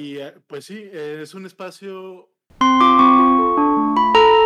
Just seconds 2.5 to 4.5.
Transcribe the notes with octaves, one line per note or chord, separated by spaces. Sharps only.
C4 C6
F4 D6
C4 C#6
F4
A4
D4
A3
F4 B5
A4 A#5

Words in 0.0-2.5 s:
Y eh, pues sí, eh, es un espacio.